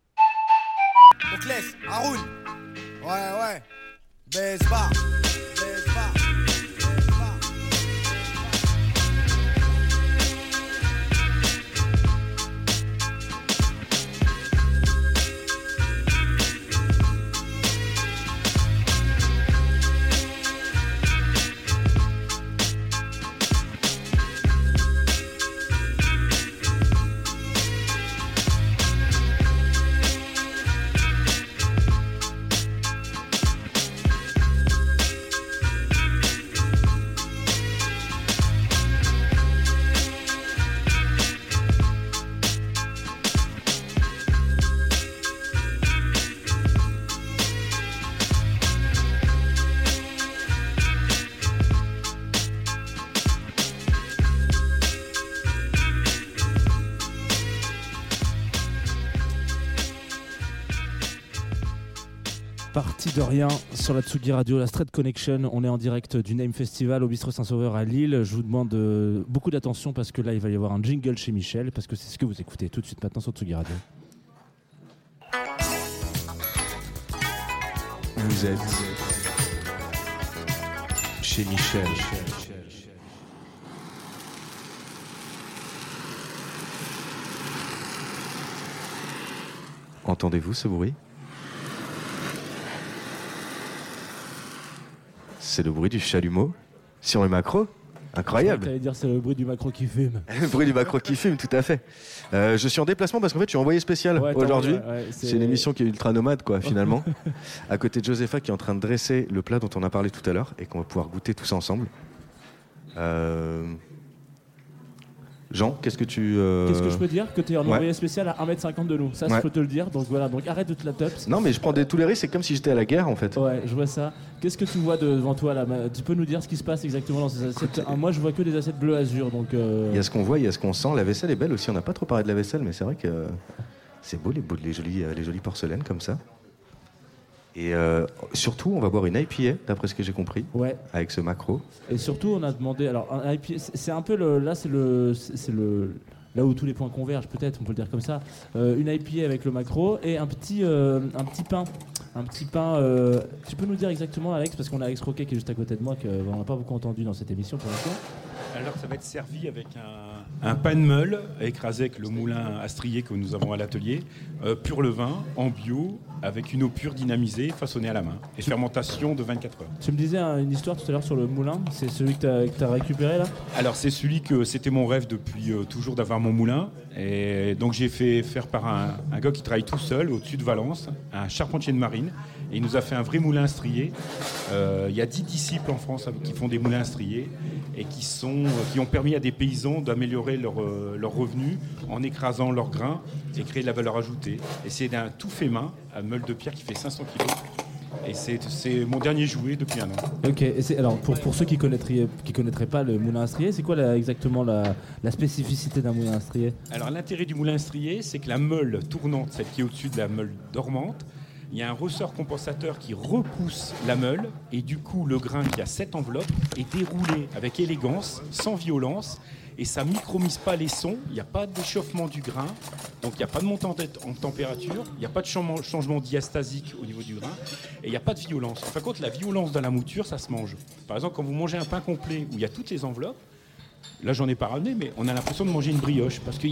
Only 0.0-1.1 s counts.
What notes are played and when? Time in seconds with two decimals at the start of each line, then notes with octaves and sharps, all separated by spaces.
0.18 A5
0.48 A5
0.77 G5
0.94 B5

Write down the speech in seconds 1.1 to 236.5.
Moclès, Haroun. Ouais, ouais. Besbar, Besbar. Parti de rien sur la Tsugi Radio, la Street Connection. On est en direct du Name Festival au Bistrot Saint-Sauveur à Lille. Je vous demande euh, beaucoup d'attention parce que là, il va y avoir un jingle chez Michel parce que c'est ce que vous écoutez tout de suite maintenant sur Tsugi Radio. Vous êtes chez Michel. Entendez-vous ce bruit? C'est le bruit du chalumeau sur le macro Incroyable dire c'est le bruit du macro qui fume. Le bruit du macro qui fume, tout à fait. Euh, je suis en déplacement parce qu'en fait, je suis envoyé spécial Ouais, aujourd'hui. ouais, c'est une émission qui est ultra nomade, quoi, finalement. à côté de Josepha qui est en train de dresser le plat dont on a parlé tout à l'heure et qu'on va pouvoir goûter tous ensemble. Euh, Jean, qu'est-ce que tu. euh, Qu'est-ce que je peux dire Que t'es en ouais. envoyé spécial à 1m50 de nous. Ça, Ouais. je peux te le dire. Donc voilà, donc arrête de te la top. Non, mais je prends des, tous les risques, c'est comme si j'étais à la guerre en fait. Ouais, je vois ça. Qu'est-ce que tu vois devant toi là? Tu peux nous dire ce qui se passe exactement dans ces assiettes Moi, je vois que des assiettes bleu azur, donc. euh, Il y a ce qu'on voit, il y a ce qu'on sent. La vaisselle est belle aussi. On n'a pas trop parlé de la vaisselle, mais c'est vrai que c'est beau les, beaux- les, jolies, euh, les jolies porcelaines comme ça. Et euh, surtout, on va boire une IPA, d'après ce que j'ai compris, Ouais. avec ce macro. Et surtout, on a demandé. Alors, un IPA, c'est un peu le. Là, c'est le. C'est le. Là où tous les points convergent, peut-être, on peut le dire comme ça. Euh, une IPA avec le macro et un petit, euh, un petit pain. Un petit pain. Tu peux nous dire exactement, Alex, parce qu'on a Alex Roquet qui est juste à côté de moi, qu'on n'a pas beaucoup entendu dans cette émission pour l'instant. Alors ça va être servi avec un, un pain de meule écrasé avec le moulin à strier que nous avons à l'atelier, euh, pur levain, en bio, avec une eau pure dynamisée, façonnée à la main, et fermentation de 24 heures. Tu me disais hein, une histoire tout à l'heure sur le moulin. C'est celui que tu as, récupéré là? Alors c'est celui que c'était mon rêve depuis euh, toujours d'avoir mon moulin, et donc j'ai fait faire par un, un gars qui travaille tout seul au-dessus de Valence, un charpentier de marine, et il nous a fait un vrai moulin à strier. Euh, Il y a 10 disciples en France qui font des moulins à strier et qui, sont, qui ont permis à des paysans d'améliorer leurs euh, leurs revenus en écrasant leurs grains et créer de la valeur ajoutée. Et c'est d'un tout fait main, un meule de pierre qui fait 500 kg. Et c'est c'est mon dernier jouet depuis un an. Ok, et alors pour, pour ceux qui connaîtraient, qui connaîtraient pas le moulin à strier, c'est quoi la- exactement la, la spécificité d'un moulin à strier? Alors l'intérêt du moulin à strier, c'est que la meule tournante, celle qui est au-dessus de la meule dormante, il y a un ressort compensateur qui repousse la meule et du coup le grain qui a cette enveloppe est déroulé avec élégance, sans violence et ça micromise pas les sons, il n'y a pas d'échauffement du grain, donc il n'y a pas de montant en température, il n'y a pas de changement, changement diastasique au niveau du grain et il n'y a pas de violence. En fin de compte, la violence dans la mouture, ça se mange. Par exemple, quand vous mangez un pain complet où il y a toutes les enveloppes, Là, j'en ai pas ramené, mais on a l'impression de manger une brioche parce qu'il